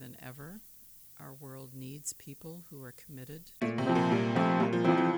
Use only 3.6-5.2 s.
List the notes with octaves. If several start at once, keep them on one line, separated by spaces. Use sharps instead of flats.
A#2 A3
C3
F3 C4
A#2
A#2 G3
F3 A3 C4
A#2 G3
F3
E3 F3 C4
E3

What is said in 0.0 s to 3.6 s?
than ever, our world needs people who are committed